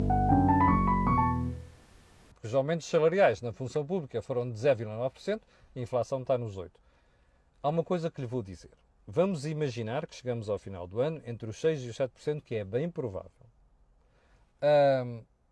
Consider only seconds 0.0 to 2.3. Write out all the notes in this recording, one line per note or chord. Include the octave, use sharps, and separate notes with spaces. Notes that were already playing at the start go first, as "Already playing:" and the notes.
Already playing: G1
F#5
F#2 D3 G5
A5
B5
F#1 C#6
B5
E2 B2 C#6
A5